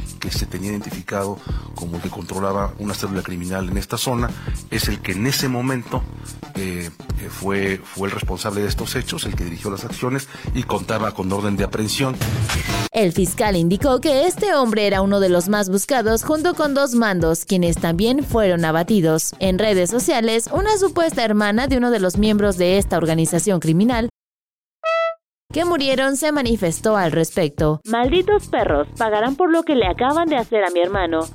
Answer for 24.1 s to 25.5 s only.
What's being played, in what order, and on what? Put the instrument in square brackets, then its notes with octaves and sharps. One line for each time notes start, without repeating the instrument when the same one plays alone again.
[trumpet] E5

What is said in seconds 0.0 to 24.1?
que se tenía identificado como el que controlaba una célula criminal en esta zona, es el que en ese momento fue, fue el responsable de estos hechos, el que dirigió las acciones y contaba con orden de aprehensión. El fiscal indicó que este hombre era uno de los más buscados junto con dos mandos, quienes también fueron abatidos. En redes sociales, una supuesta hermana de uno de los miembros de esta organización criminal